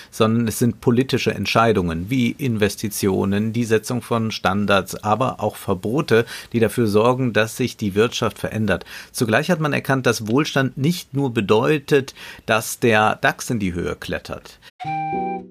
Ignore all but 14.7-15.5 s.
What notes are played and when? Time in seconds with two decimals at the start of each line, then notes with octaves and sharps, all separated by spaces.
14.80 F#5
14.84 D#3 G5
15.12 F#3 B3 E4 G4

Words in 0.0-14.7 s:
sondern es sind politische Entscheidungen wie Investitionen, die Setzung von Standards, aber auch Verbote, die dafür sorgen, dass sich die Wirtschaft verändert. Zugleich hat man erkannt, dass Wohlstand nicht nur bedeutet, dass der DAX in die Höhe klettert.